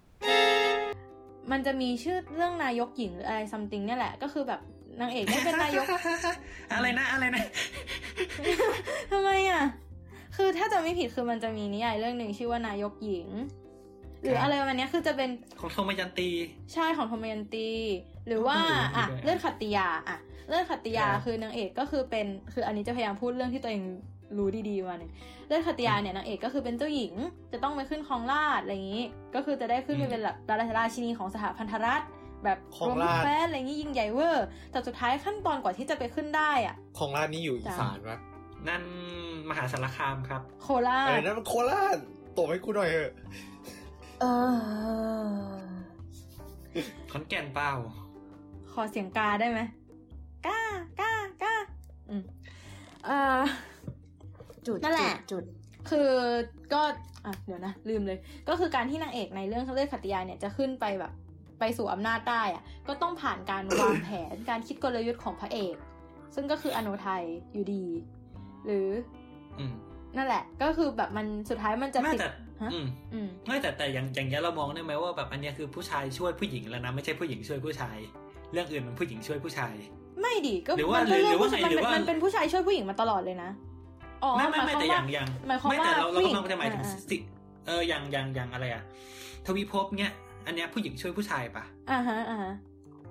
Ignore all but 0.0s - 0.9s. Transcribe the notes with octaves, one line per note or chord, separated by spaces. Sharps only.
C4 G#4 A4 F5 A#5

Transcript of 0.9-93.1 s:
มันจะมีชื่อเรื่องนายกหญิงหรืออะไรซัมติงเนี่ยแหละก็คือแบบนางเอกได้เป็นนายกอะไรนะอะไรนะทำไมอะคือถ้าจะไม่ผิดคือมันจะมีนิยายเรื่องหนึ่งชื่อว่านายกหญิงหรืออะไรประมาณเนี้ยคือจะเป็นของโทมยันตีใช่ของธมยันตีหรือว่าอืมอะด้วยเลื่อนขัตติยาอะเลื่อนขัตติยาครับคือนางเอกก็คือเป็นคืออันนี้จะพยายามพูดเรื่องที่ตัวเองรู้ดีๆมาหนึ่งเลื่อนขัตติยาเนี่ยนางเอกก็คือเป็นเจ้าหญิงจะต้องไปขึ้นครองราชย์อะไรอย่างนี้ก็คือจะได้ขึ้นไปเป็นแบบราชราชินีของสหพันธรัฐแบบครองรวมราชย์แฟนอะไรอย่างนี้ยิ่งใหญ่เวอร์ แต่สุดท้ายขั้นตอนกว่าที่จะไปขึ้นได้อะ ของร้านนี้อยู่อีสานปะนั่นมหาสารคามครับ โคราชอะไรนั่นมันโคราชตบให้กูหน่อยเถอะเออขอนแก่นเปล่าขอเสียงกาได้ไหมกากากาอืมเอ่อจุดนั่นแหละจุดคือก็อะเดี๋ยวนะลืมเลยก็คือการที่นางเอกในเรื่องเลือดขัตติยาเนี่ยจะขึ้นไปแบบไปสู่อำนาจได้อะก็ต้องผ่านการวางแผนการคิดกลยุทธ์ของพระเอกซึ่งก็คืออโนไทยอยู่ดีหรืออืมนั่นแหละ ก็คือแบบมันสุดท้ายมันจะไม่ติดแต่ฮะอืมอืมไม่แต่แต่อย่างอย่างเงี้ยเรามองได้ไหมว่าแบบอันเนี้ยคือผู้ชายช่วยผู้หญิงแล้วนะไม่ใช่ผู้หญิงช่วยผู้ชายเรื่องอื่นมันผู้หญิงช่วยผู้ชายไม่ดิก็หรือว่ามันก็หรือเรื่องว่าผู้ไงชายมันหรือเป็นว่ามัมันเป็นผู้ชายช่วยผู้หญิงมาตลอดเลยนะอ๋อไม่ไม่หไม่ยควาแต่อย่างอย่างหมายความไม่ว่าแต่เราเราผู้หญิงกำลังจะหมายถึงอ่าสิเอออย่างอย่างอย่างอะไรอะทวีภพเนี้ยอันเนี้ยผู้หญิงช่วยผู้ชายปะอ่าฮะอ่าฮะ